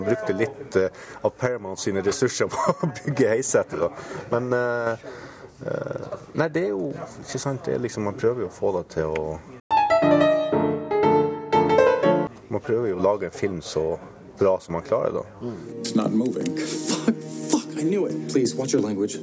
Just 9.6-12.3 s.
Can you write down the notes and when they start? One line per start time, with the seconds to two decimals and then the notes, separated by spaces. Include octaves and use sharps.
9.71 A5
9.77 G#5
9.90 E5
10.02 G2 D3 F3 D#5
10.11 D5
10.21 D#5
10.52 F#2 D3 F3 A3
10.91 G#4
11.03 F#2 D3 F3 A3 A4
11.52 F#2 D3 F3 A3 A4
11.69 A4
11.78 C5
11.86 B4
12.03 D3 F3 A3 C#5